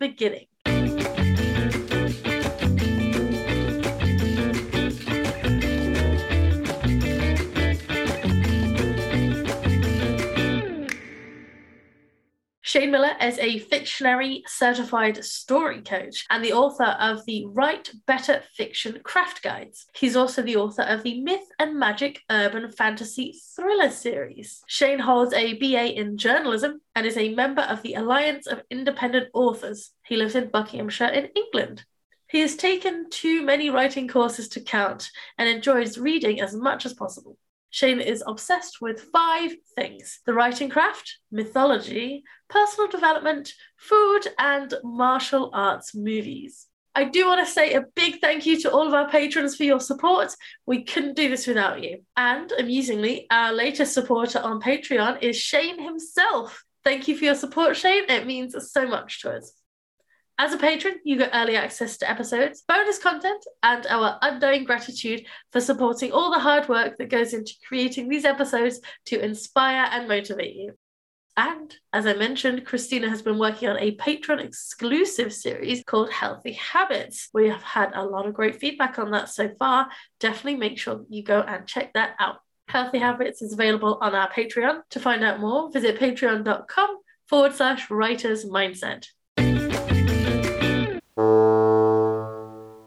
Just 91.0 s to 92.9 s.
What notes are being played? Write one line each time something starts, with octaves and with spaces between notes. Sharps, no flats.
A2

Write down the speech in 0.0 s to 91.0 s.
beginning. Shane Millar is a fictionary certified story coach and the author of the Write Better Fiction Craft Guides. He's also the author of the Myth and Magic Urban Fantasy Thriller series. Shane holds a BA in journalism and is a member of the Alliance of Independent Authors. He lives in Buckinghamshire in England. He has taken too many writing courses to count and enjoys reading as much as possible. Shane is obsessed with five things the writing craft, mythology, personal development, food, and martial arts movies. I do want to say a big thank you to all of our patrons for your support. We couldn't do this without you. And amusingly, our latest supporter on Patreon is Shane himself. Thank you for your support, Shane. It means so much to us. As a patron, you get early access to episodes, bonus content, and our undying gratitude for supporting all the hard work that goes into creating these episodes to inspire and motivate you. And as I mentioned, Christina has been working on a Patreon exclusive series called Healthy Habits. We have had a lot of great feedback on that so far. Definitely make sure you go and check that out. Healthy Habits is available on our Patreon. To find out more, visit patreon.com forward slash writers mindset.